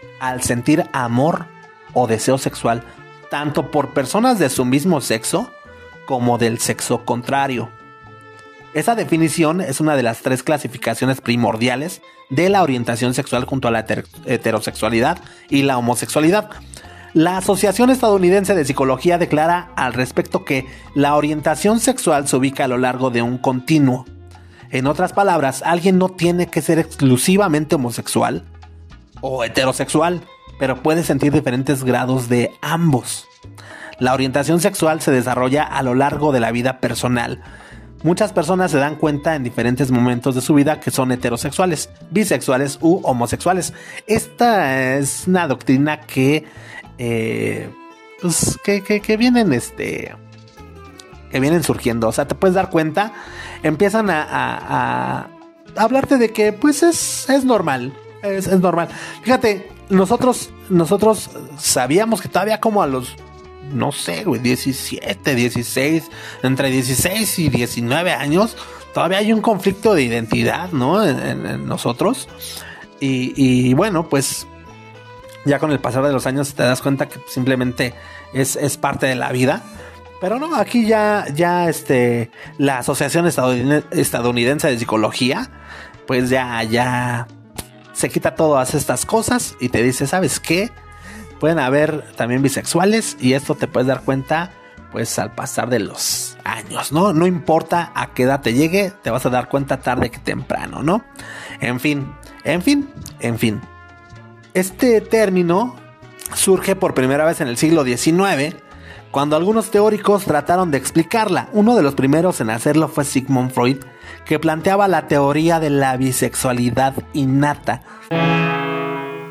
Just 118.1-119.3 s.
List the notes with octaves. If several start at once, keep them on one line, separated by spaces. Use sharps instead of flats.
C#3 E3